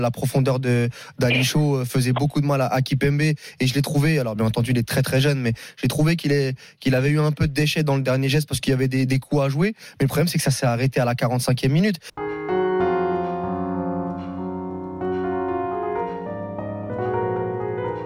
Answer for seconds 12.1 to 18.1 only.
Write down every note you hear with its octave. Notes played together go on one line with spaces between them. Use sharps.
D#3 G#4
F#3 F#4
F2 F4
F3
F#2
F3
F#2
F#3
D#3
F#2 F#4
F4
F#3
F4
F#2
G#4
G#4
F3 A#4
G#2 D5
G#2 D#5
D5
A#2 B4
F#4
G#4
A#4
F3
A#4
F3
G#4
B4
D#3 A#4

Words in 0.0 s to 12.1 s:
La profondeur de d'Alicho faisait beaucoup de mal à, à Kipembe et je l'ai trouvé. Alors bien entendu, il est très très jeune, mais j'ai trouvé qu'il est qu'il avait eu un peu de déchets dans le dernier geste parce qu'il y avait des, des coups à jouer. Mais le problème, c'est que ça s'est arrêté à la 45e minute.